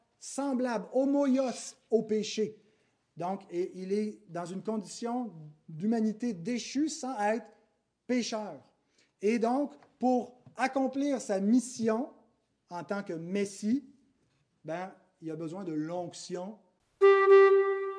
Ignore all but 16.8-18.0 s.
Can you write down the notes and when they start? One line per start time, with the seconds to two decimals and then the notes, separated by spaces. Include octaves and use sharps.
17.01 G4
17.29 G4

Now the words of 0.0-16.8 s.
semblable, homoios au péché. Donc, il est dans une condition d'humanité déchue sans être pécheur. Et donc, pour accomplir sa mission en tant que Messie, ben, il a besoin de l'onction